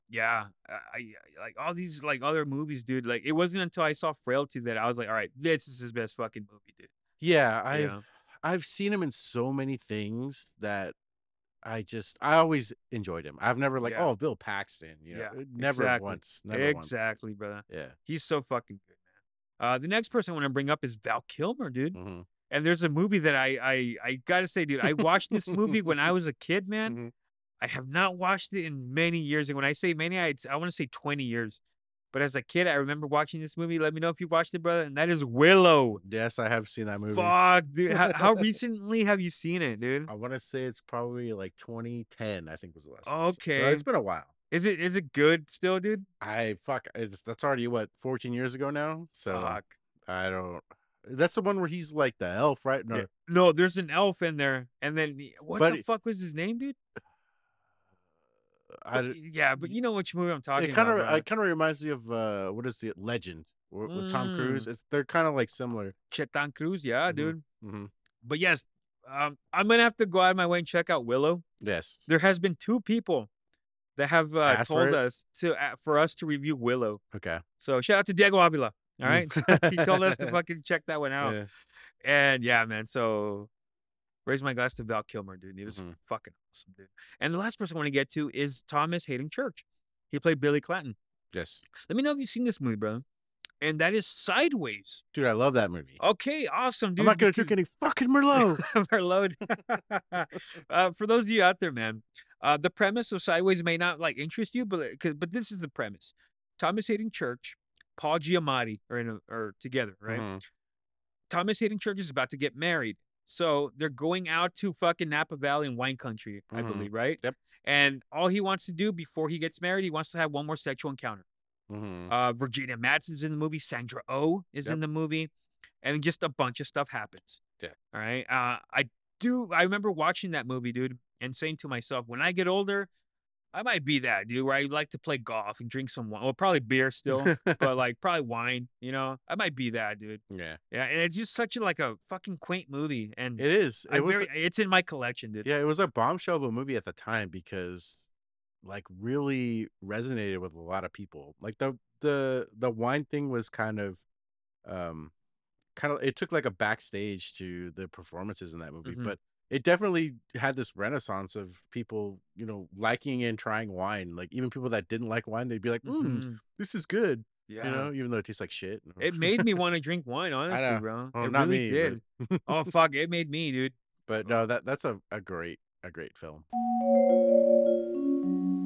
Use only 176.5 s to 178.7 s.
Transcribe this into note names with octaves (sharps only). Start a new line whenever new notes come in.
A#3 F#5
A#3 C#5
C5
F4 C#5
D5
F4
F4
C#4
F#3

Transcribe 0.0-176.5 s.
yeah, I, I like all these like other movies, dude. Like it wasn't until I saw Frailty that I was like, all right, this is his best fucking movie, dude. Yeah, I've Yeah. I've seen him in so many things that I just I always enjoyed him. I've never like, Yeah. oh, Bill Paxton, you know, Yeah, uh, never exactly. once, never once. exactly, brother. Yeah. He's so fucking good, man. Uh, the next person I want to bring up is Val Kilmer, dude. hmm And there's a movie that I I I gotta say, dude, I watched this movie when I was a kid, man. Mhm. I have not watched it in many years. And when I say many, I I want to say 20 years. But as a kid, I remember watching this movie. Let me know if you watched it, brother. And that is Willow. Yes, I have seen that movie. Fuck, dude. How, how recently have you seen it, dude? I want to say it's probably like 2010. I think was the last. I. So Okay. it's been a while. Is it is it good still, dude? I fuck. It's, that's already what 14 years ago now. So Fuck. I don't. That's the one where he's like the elf, right? No, Yeah. No, there's an elf in there, and then what But the fuck was his name, dude? I, But- yeah, but you know which movie I'm talking it kind of about. brother. it kind of reminds me of uh what is the Legend with, with Tom Cruise. Mm. It's they're kind of like similar. Chetan Cruz, yeah, Mhm. dude. hmm But yes, um, I'm gonna have to go out of my way and check out Willow. Yes. There has been two people that have uh, told us to uh, for us to review Willow. Okay. So shout out to Diego Avila. All right, Mm. he told us to fucking check that one out. Yeah. And yeah, man. So raise my glass to Val Kilmer, dude. He was Mhm. fucking awesome, dude. And the last person I want to get to is Thomas Haden Church. He played Billy Clanton. Yes. Let me know if you've seen this movie, brother. And that is Sideways. Dude, I love that movie. Okay, awesome, dude. I'm not gonna drink any fucking Merlot. Merlot. uh, for those of you out there, man, uh, the premise of Sideways may not like interest you, but 'cause- but this is the premise: Thomas Haden Church, Paul Giamatti are in a, are together, right? Mhm. Thomas Haden Church is about to get married, so they're going out to fucking Napa Valley and wine country, I Mhm. believe, right? Yep. And all he wants to do before he gets married, he wants to have one more sexual encounter. Mhm. Uh, Virginia Madsen's in the movie. Sandra Oh is in the movie, and just a bunch of stuff happens. Yeah. All right. Uh, I do. I remember watching that movie, dude, and saying to myself, when I get older, I might be that dude where I like to play golf and drink some wine. Well, probably beer still, but like probably wine. You know, I might be that dude. yeah. Yeah, and it's just such a like a fucking quaint movie, and It is. It I'm was. very, it's in my collection, dude. Yeah, it was a bombshell of a movie at the time because like really resonated with a lot of people. Like the the the wine thing was kind of um kind of it took like a backstage to the performances in that movie, Mhm. but it definitely had this renaissance of people, you know, liking and trying wine. Like even people that didn't like wine, they'd be like, mm, Mhm. "This is good," Yeah. you know, even though it tastes like shit. It made me want to drink wine, honestly, bro. Well, it not really me, did. oh fuck, it made me, dude. but no, that that's a, a great a great film.